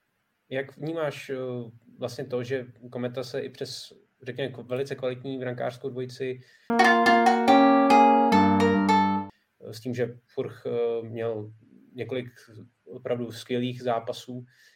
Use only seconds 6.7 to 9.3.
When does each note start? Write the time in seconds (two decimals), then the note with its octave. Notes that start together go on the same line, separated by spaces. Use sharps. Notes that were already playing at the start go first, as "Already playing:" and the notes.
Already playing: A#3
6.79 F#4
6.84 F4
7.06 A#3 F4
7.26 F#4
7.48 C#4 G4
7.90 A#3 G#4
8.31 G2 A4
8.60 A#4
8.74 G2
8.89 A4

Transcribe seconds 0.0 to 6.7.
Jak vnímáš vlastně to, že kometa se i přes, řekněme, velice kvalitní brankářskou dvojici